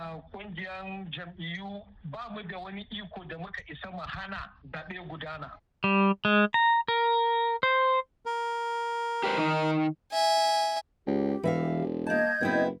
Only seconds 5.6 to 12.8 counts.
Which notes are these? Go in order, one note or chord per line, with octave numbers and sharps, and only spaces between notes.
G3
G#3
A#5
A#4
C5
A#4
G4 B4 C5
D#3 D#4
E5 G#5
C#2 G4
E1 E3 E5 F5
A#3 D#5 A5 G6 G#6
F#1 B3 C4 E4